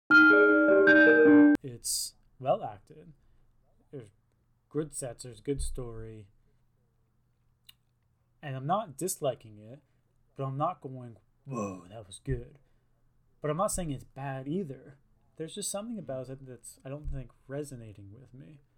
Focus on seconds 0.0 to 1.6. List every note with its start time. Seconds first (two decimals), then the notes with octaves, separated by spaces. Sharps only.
0.10 D#4 F6
0.30 G#4 D5
0.49 D#4
0.68 G4 D5
0.87 D#4 G6
1.07 A#4 D5
1.25 D4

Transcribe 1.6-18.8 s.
It's well acted. There's good sets. There's good story. and I'm not disliking it, but I'm not going, whoa, that was good. But I'm not saying it's bad either. There's just something about it that's I don't think resonating with me.